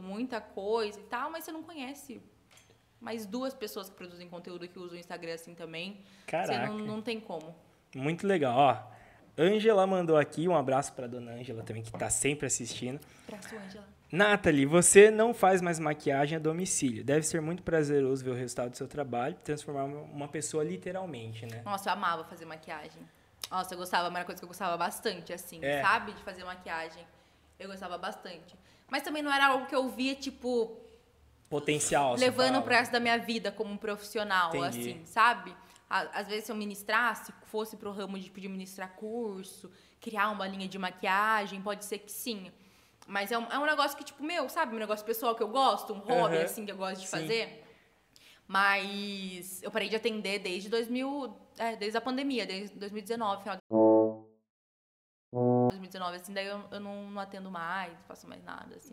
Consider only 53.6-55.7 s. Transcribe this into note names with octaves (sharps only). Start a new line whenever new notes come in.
A2
B2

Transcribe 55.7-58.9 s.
2019, assim, daí eu, eu não, não atendo mais, não faço mais nada, assim.